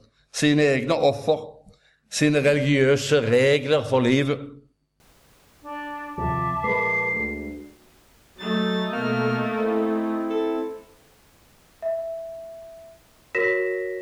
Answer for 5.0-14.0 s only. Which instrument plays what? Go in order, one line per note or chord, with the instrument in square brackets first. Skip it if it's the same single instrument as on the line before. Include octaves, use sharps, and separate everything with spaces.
[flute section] D4
[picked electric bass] D#2 C3 F3 [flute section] E5 A5 D6
[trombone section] A#1 A#4 B4 [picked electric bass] G#3 [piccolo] C7
[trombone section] D2
[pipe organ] F#3 A6 [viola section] A3 D#4
[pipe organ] B2 F6 [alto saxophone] A#3
[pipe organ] C4 E4
[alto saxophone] A4
[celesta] E5
F#4 A#4 C#5 A#6 B6 E7